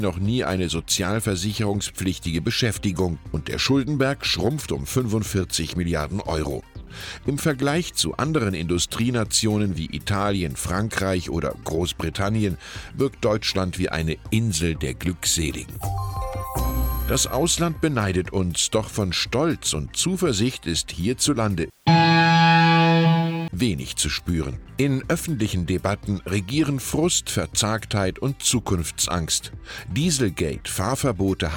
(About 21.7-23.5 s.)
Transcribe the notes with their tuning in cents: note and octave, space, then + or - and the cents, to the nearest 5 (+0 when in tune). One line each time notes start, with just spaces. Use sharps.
E3 +0 G#5 +15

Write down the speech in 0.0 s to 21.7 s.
noch nie eine sozialversicherungspflichtige Beschäftigung und der Schuldenberg schrumpft um 45 Milliarden Euro. Im Vergleich zu anderen Industrienationen wie Italien, Frankreich oder Großbritannien wirkt Deutschland wie eine Insel der Glückseligen. Das Ausland beneidet uns, doch von Stolz und Zuversicht ist hierzulande